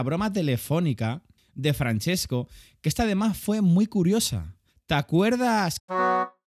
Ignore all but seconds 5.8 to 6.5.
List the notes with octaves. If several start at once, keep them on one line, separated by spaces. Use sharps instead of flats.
F#3 B3 F#4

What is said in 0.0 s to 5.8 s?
broma telefónica de Francesco, que esta además fue muy curiosa. ¿Te acuerdas